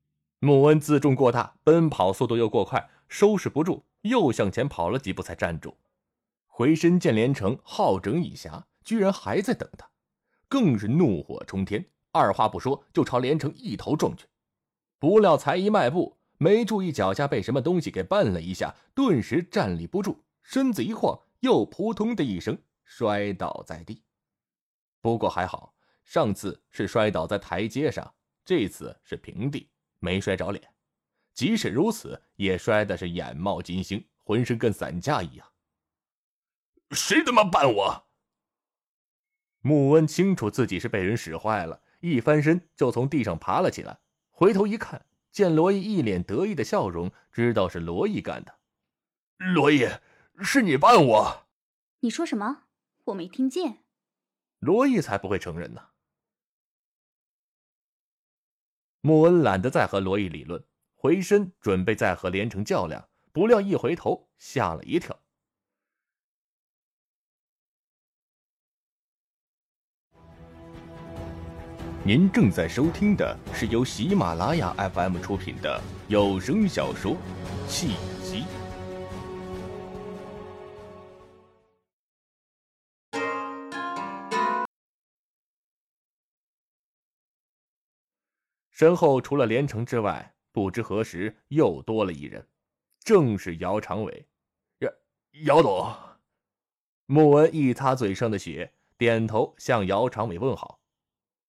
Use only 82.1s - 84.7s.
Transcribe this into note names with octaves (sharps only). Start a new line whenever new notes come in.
C#4 A#4 C5 D#5
F4 G#5
G3
A3 B3 F4 F#4 B4 E5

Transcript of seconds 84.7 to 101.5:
身后除了连城之外，不知何时又多了一人，正是姚长伟。姚姚总，穆恩一擦嘴上的血，点头向姚长伟问好。